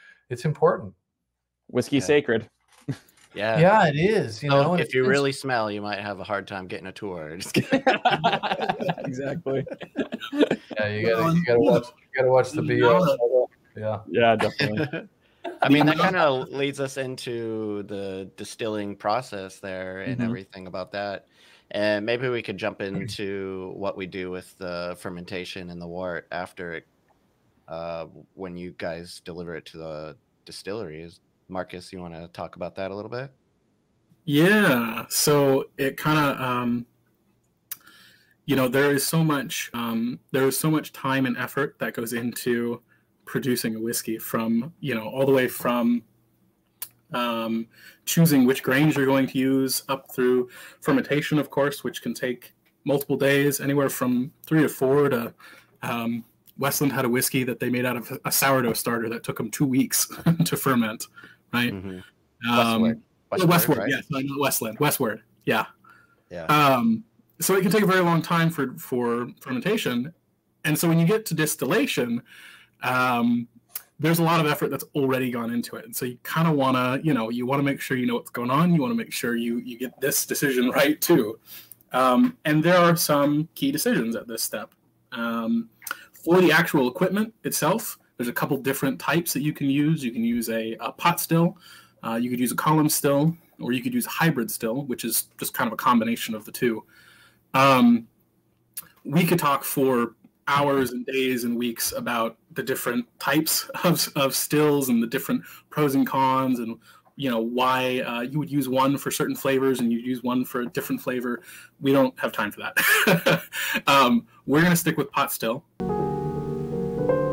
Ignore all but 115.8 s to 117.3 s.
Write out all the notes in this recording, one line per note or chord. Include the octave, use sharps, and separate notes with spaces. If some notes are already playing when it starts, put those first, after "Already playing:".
Already playing: D#2 D3 F#3 A#3 F#4
G#4
D3 G4
D#2
A4
A#3
F#3 A#4
D3 B4
C5